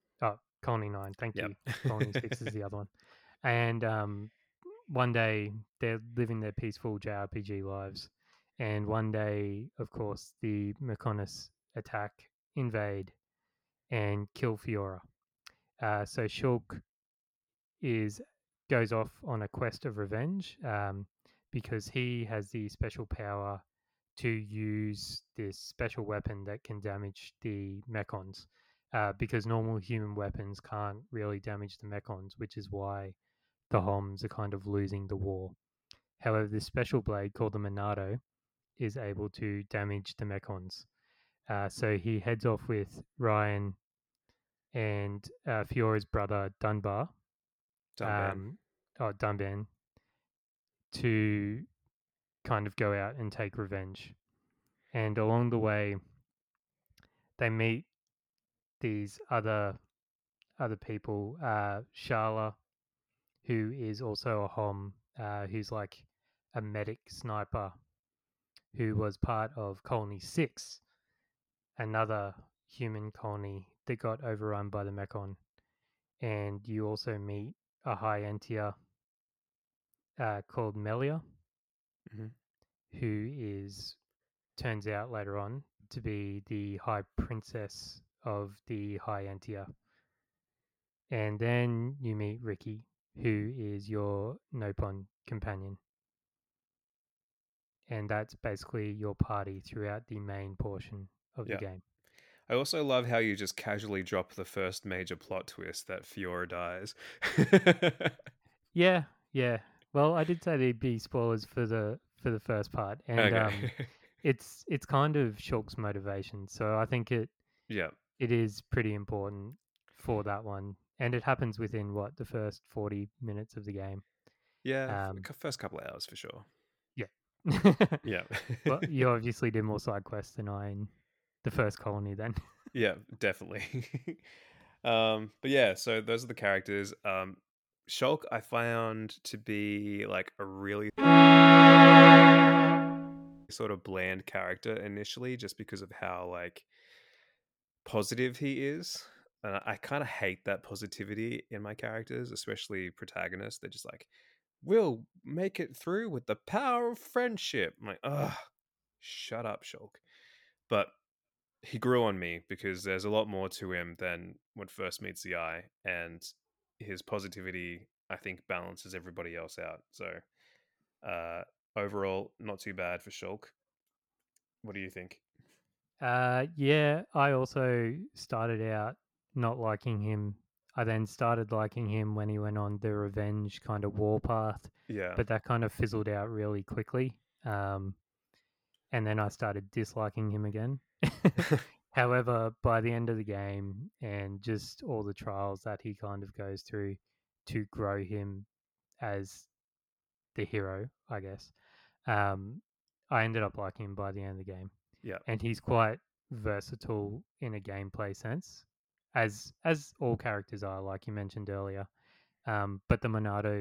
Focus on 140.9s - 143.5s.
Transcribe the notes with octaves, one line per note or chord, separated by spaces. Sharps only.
E3 C#4